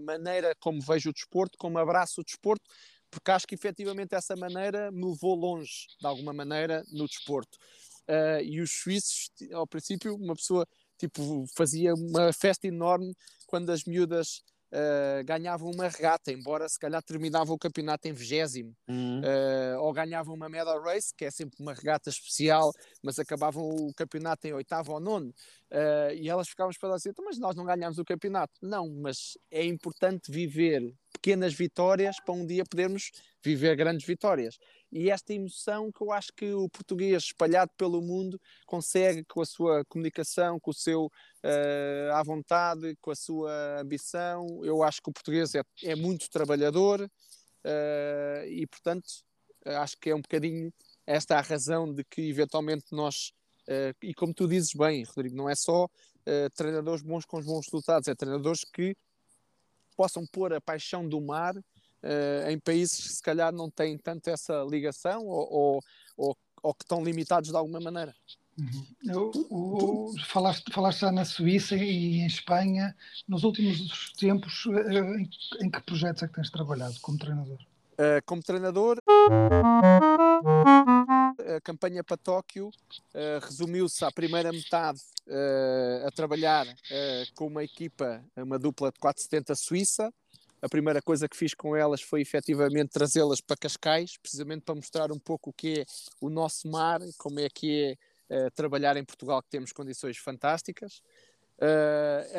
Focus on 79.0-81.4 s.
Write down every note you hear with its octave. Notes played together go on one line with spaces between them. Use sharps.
G#4
A2
F2
A#3
F#3
D#4
E4
D#3
C#4
B3
C4